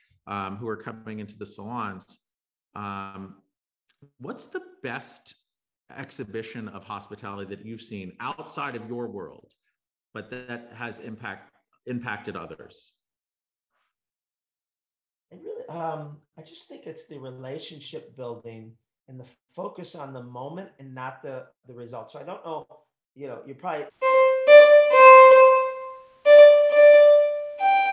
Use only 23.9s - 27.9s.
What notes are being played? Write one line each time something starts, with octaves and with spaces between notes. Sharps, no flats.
C5
D5
C5
D5
D5
G5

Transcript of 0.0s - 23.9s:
um, who are coming into the salons, um, what's the best exhibition of hospitality that you've seen outside of your world, but that has impact impacted others? I really, um, I just think it's the relationship building and the focus on the moment and not the the result. So I don't know, you know, you're probably